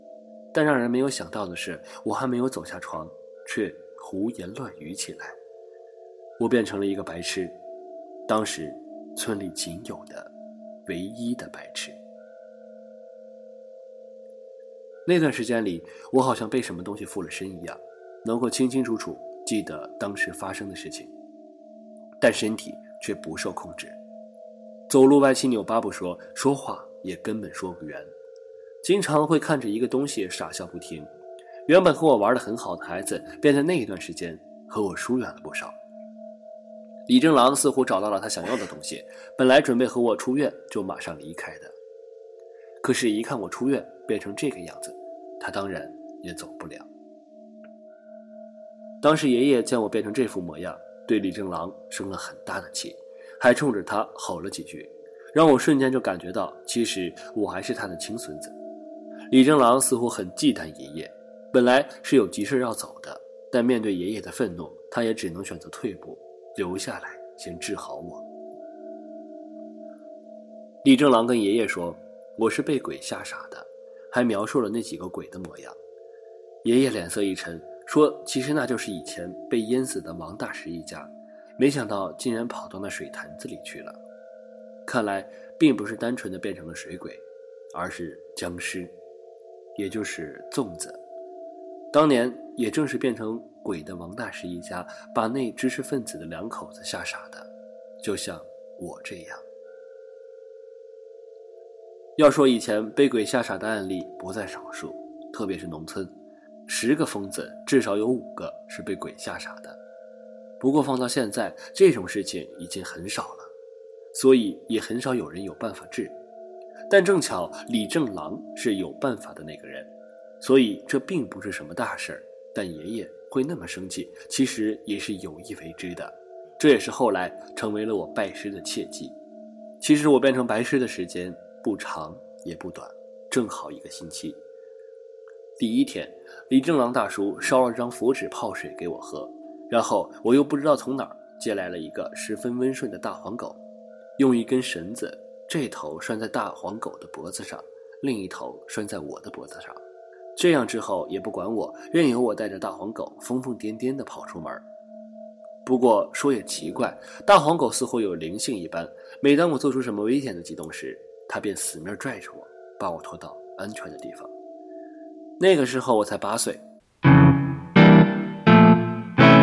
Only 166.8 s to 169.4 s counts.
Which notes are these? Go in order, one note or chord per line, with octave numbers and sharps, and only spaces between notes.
F2 C#3 E3
E3 G3 A#3 D4
A#2 F3 A3
C3 E3 A3 C#4 E4